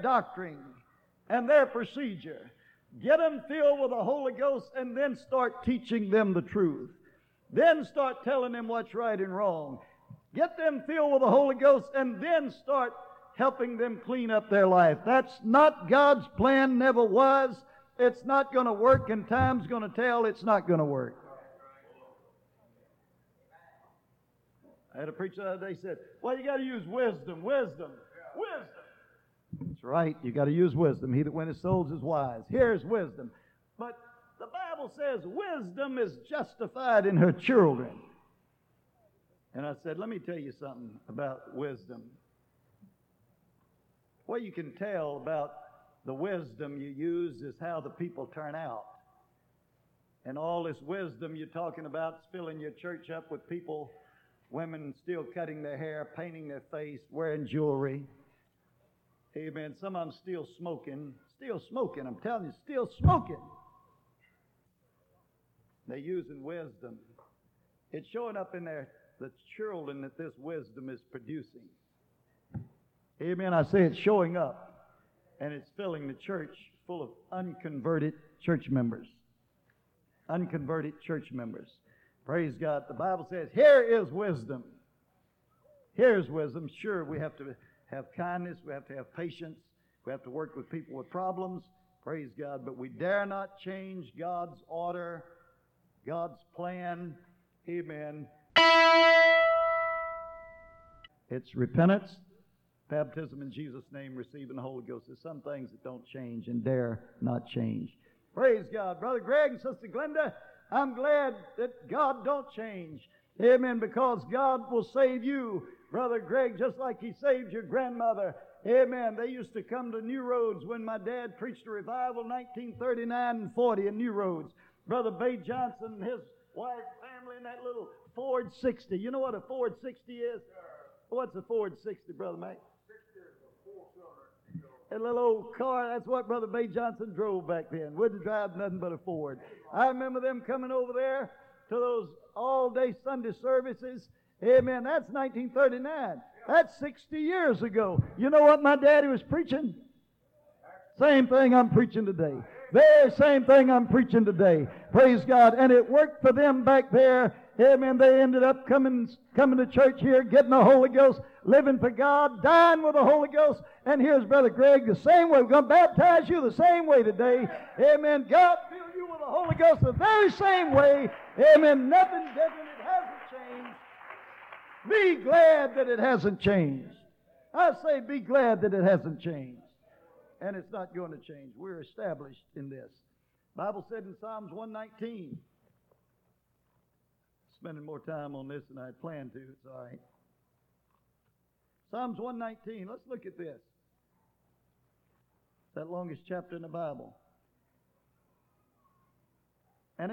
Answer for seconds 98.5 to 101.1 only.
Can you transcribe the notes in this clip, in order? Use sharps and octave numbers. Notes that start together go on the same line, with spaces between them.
E5 B5